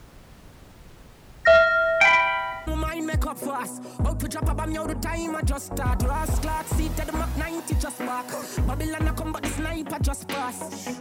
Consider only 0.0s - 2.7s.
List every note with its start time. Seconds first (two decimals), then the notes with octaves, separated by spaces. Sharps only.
1.45 E5 F6 A#6
2.01 G5 B5